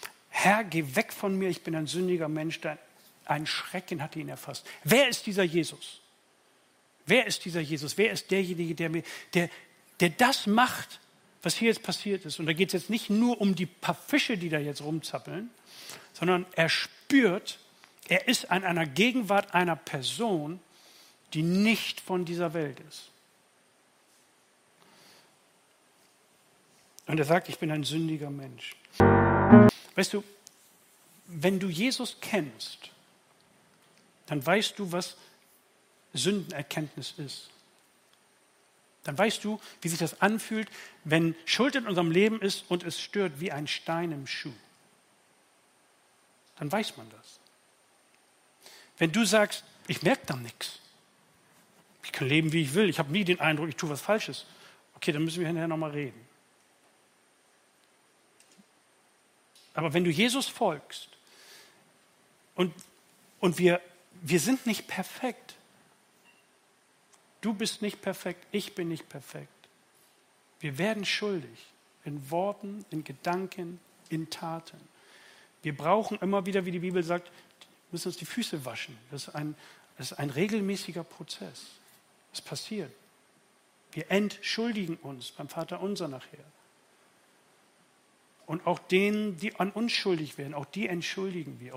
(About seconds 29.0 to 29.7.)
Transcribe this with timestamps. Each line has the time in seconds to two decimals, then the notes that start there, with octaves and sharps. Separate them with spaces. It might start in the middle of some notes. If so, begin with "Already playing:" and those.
Already playing: G1 G2 G3 A#3
29.50 A#2 G#3